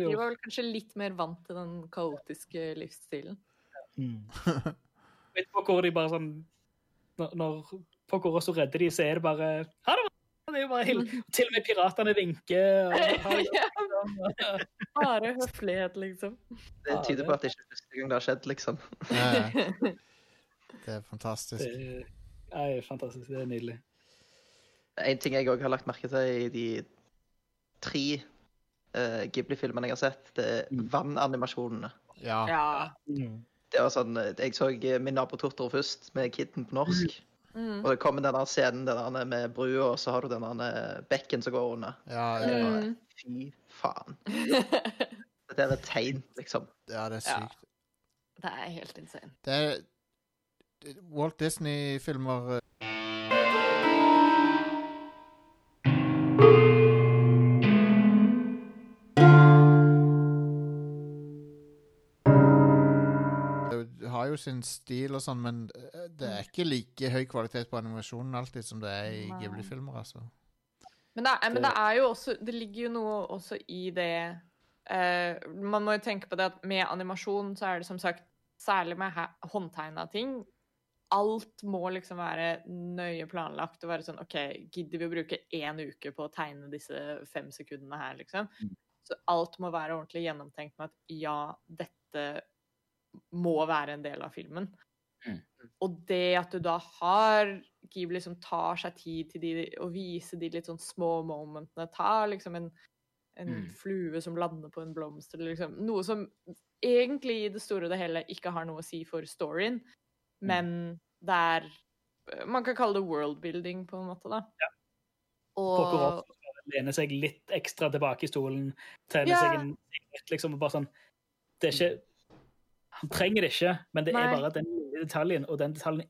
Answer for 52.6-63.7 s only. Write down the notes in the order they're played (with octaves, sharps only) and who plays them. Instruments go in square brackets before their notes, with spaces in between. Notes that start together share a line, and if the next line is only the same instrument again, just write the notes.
[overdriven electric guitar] A2
[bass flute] A#3 [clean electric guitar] C5 [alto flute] D5 [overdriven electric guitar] D#5 F#5
[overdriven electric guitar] D#4 G4 [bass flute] A4 [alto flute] A#4
[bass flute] D4 [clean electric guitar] E4 [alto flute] A#5
[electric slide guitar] C3 D#3
[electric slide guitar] B2 F4 [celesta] G#4 A4
[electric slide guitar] G#3 A3 B3
[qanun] D3 F4
[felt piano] G2 C#3 D#4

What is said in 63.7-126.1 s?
eh, har jo sin stil og sånn, men eh, det er ikke like høy kvalitet på animasjonen alltid som det er i Ghibli-filmer, altså. Men det, er, men det er jo også Det ligger jo noe også i det Uh, Man må jo tenke på det at med animasjon så er det som sagt særlig med håndtegna ting, alt må liksom være nøye planlagt og være sånn OK, gidder vi å bruke én uke på å tegne disse fem sekundene her, liksom? Så alt må være ordentlig gjennomtenkt med at ja, dette må være en del av filmen. Mm. Og det at du da har Ghibli som tar seg tid til de, å vise de litt sånn små momentene, tar liksom en, en Mm. flue som lander på en blomst, eller liksom noe som egentlig i det store og det hele ikke har noe å si for storyen, men det er Man kan kalle det worldbuilding, på en måte, da. Ja. Og lene seg litt ekstra tilbake i stolen, tenne Ja. seg en liksom, og bare sånn Det er ikke Han trenger det ikke, men det er bare den detaljen, og den detaljen